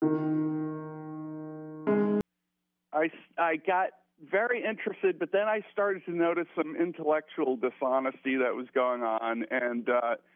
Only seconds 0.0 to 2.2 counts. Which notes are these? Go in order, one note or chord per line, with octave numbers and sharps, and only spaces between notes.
D#3
G#3